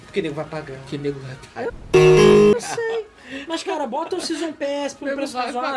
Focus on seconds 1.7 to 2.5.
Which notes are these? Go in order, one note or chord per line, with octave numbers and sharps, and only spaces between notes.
D#3 F#4
G#3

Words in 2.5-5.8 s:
Eu sei. Mas, cara, bota o Season Pass por um Nego preço vai pagar.